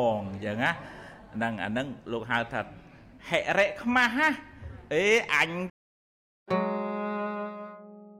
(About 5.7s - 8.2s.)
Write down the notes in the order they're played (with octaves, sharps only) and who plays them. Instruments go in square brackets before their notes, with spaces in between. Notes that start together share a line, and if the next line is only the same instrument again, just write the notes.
[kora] F#3 [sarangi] G#3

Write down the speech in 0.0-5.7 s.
ងអញ្ចឹងណាហ្នឹងអាហ្នឹងលោកហៅថាហិរិខ្មាស់ណាអេអញ